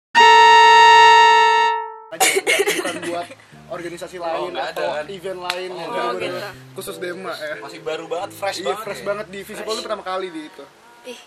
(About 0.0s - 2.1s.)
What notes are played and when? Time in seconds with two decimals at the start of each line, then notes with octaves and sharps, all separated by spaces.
0.15 A4 A#5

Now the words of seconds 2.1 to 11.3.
aja, bukan bukan buat organisasi lain nggak ada, atau kan? event lain Oh, yang gitu. khusus Dema ya. masih baru banget fresh Iya, banget fresh ya. banget di Visipol itu pertama kali di itu. Ih,